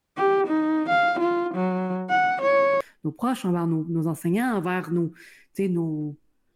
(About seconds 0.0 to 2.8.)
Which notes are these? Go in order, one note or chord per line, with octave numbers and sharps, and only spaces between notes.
G4
D#4
F5
F4
F#3
F#5
C#5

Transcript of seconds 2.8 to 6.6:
nos proches, envers nos, nos enseignants, envers nos, nos,